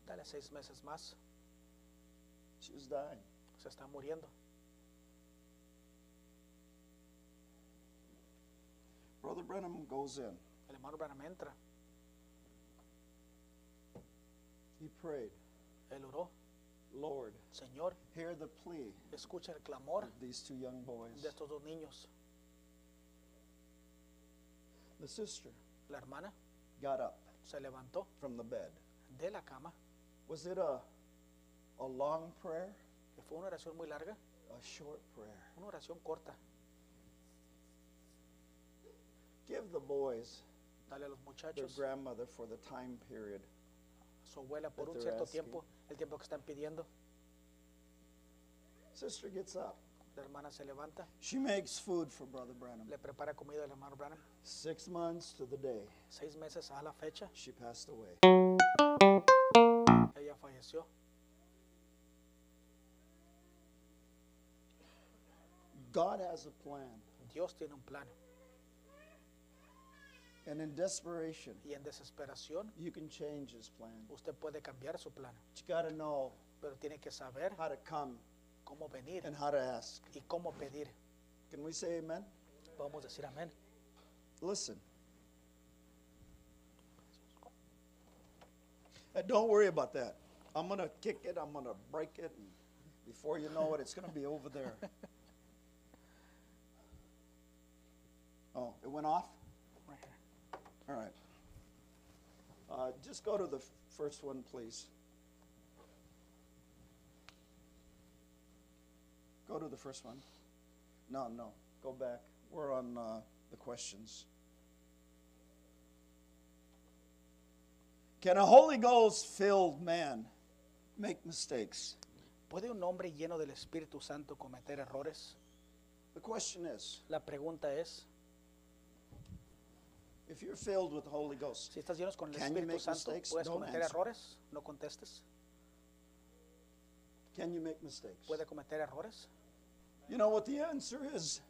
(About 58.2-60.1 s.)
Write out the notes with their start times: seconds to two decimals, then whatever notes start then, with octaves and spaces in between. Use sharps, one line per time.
58.23 F#3
58.60 F#5
58.79 D4
59.01 G3
59.28 C5
59.55 A#3
59.87 A#1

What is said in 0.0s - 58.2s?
Dale seis meses más. She was dying. Se está muriendo. Brother Branham goes in. El hermano Branham entra. He prayed, Él oró. Lord, Señor, hear the plea escucha el clamor of these two young boys. de estos dos niños. The sister La hermana got up se levantó from the bed. de la cama, Was it a, a long prayer? que fue una oración muy larga, A short prayer? una oración corta. Give the boys Dale a los their muchachos, grandmother for the time period. a su abuela por that un they're cierto asking. tiempo, el tiempo que están pidiendo. Sister gets up. La hermana se levanta, She makes food for Brother Branham. le prepara comida al hermano Branham. Six months to the day, Seis meses a la fecha, she passed away.